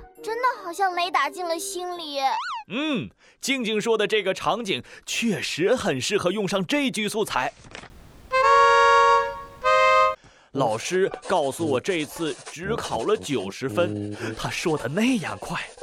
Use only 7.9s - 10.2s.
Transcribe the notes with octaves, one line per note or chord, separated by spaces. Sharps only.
C5
A#4 C#5
C5 D#5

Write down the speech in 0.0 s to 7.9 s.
真的好像雷打进了心里。嗯，静静说的这个场景确实很适合用上这句素材。